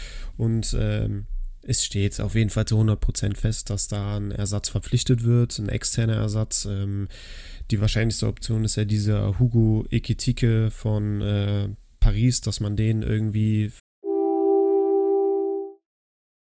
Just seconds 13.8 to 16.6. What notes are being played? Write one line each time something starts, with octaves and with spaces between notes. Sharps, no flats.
E4 G4